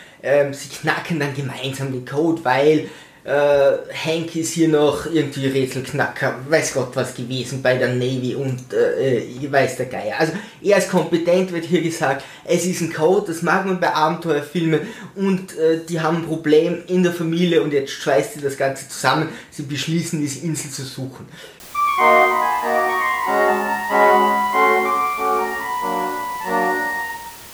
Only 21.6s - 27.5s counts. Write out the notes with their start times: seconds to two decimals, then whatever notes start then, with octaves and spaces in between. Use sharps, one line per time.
21.75 D6
21.87 C#6
21.98 A#3 D#4 F#4 C6
22.30 B5
22.41 G#5
22.52 A5
22.62 A#3 D#4 F#4 A#5
22.74 D6
22.88 C#6
23.00 C6
23.12 B5
23.26 G#3 C#4 F#4 A#5
23.47 A5
23.68 A#5
23.82 A#5
23.89 G#3 C#4 F#4 B5
24.53 A3 C#4 F#4 C6
24.85 D6
25.17 A3 C#4 F#4 D6
25.38 A#5
25.60 B5
25.81 F#3 A#3 D4
26.40 A5
26.44 F#3 A#3 D4 A#5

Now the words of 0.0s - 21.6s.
Ähm, sie knacken dann gemeinsam den Code, weil äh, Hank ist hier noch irgendwie Rätselknacker, weiß Gott was gewesen bei der Navy und äh, äh, weiß der Geier. Also er ist kompetent, wird hier gesagt, es ist ein Code, das mag man bei Abenteuerfilmen und äh, die haben ein Problem in der Familie und jetzt schweißt sie das Ganze zusammen, sie beschließen diese Insel zu suchen.